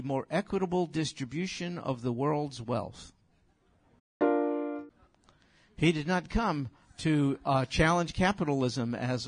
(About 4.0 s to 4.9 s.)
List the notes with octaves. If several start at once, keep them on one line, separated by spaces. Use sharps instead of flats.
D4 F4 A#4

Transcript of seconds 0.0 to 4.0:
more equitable distribution of the world's wealth.